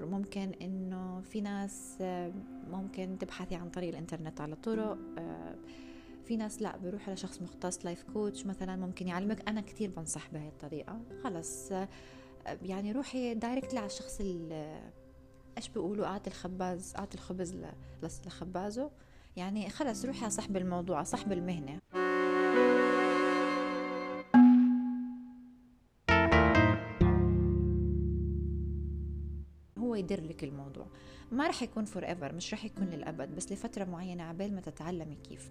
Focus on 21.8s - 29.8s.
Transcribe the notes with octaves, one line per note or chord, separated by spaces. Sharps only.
F#3 D4 F#4 C5
B3 B4
B3
F2 A3 E4 A4 A#4
D#2 A#2 A3 A#4 B6
F#2 A2 D#4 C5
D2 G#2 F3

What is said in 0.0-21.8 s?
ممكن إنه في ناس ممكن تبحثي عن طريق الإنترنت على طرق آه في ناس لا بيروح لشخص مختص life coach مثلا ممكن يعلمك. أنا كثير بنصح بهي الطريقة. خلص يعني روحي directly على الشخص إيش بيقولوا؟ أعطي الخباز أعطي الخبز لخبازه. يعني خلص روحي على صاحب الموضوع صاحب المهنة.